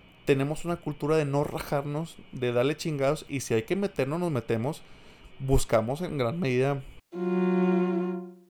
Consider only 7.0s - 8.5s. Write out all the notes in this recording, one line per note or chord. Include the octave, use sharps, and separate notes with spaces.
F#3 F4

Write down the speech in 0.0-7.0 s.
tenemos una cultura de no rajarnos, de darle chingados. Y si hay que meternos, nos metemos. Buscamos en gran medida